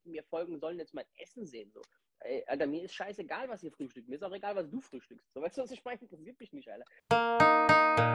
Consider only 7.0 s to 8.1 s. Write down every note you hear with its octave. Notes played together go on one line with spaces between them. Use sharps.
A#3
D#4
D#4
A#2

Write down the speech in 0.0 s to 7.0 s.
die mir folgen, sollen jetzt mein Essen sehen. So. Ey, Alter, mir ist scheißegal, was ihr frühstückt. Mir ist auch egal, was du frühstückst. So, weißt du, was ich meine? Interessiert mich nicht, Alter.